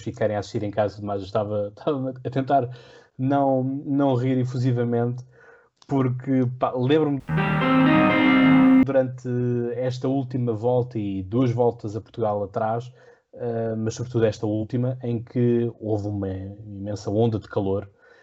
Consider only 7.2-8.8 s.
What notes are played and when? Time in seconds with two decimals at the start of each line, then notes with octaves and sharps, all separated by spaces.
7.29 D#2
7.37 G3 G4
7.46 D#2
7.61 D#2 C4 C5
7.78 D#2
7.86 D#4 D#5
7.94 G3
8.10 G3 C4 C5
8.26 G3
8.43 D#2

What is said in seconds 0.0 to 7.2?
ficarem a assistir em casa, mas estava, estava a tentar não, não rir efusivamente, porque lembro-me